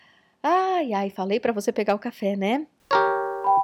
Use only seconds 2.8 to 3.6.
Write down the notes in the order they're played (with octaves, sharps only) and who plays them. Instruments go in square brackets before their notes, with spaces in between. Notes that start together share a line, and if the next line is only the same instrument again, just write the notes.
[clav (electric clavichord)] G4 A#4 C#5
[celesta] G5 B5